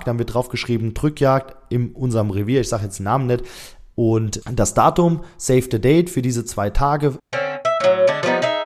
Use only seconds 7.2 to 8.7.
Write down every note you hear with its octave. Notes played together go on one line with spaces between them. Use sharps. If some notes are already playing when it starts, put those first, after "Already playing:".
D3 C4 C#4
E5
A2 F#3
D3 G#3 D4
F3 G3 B3 D#4
D#4 G#4 E5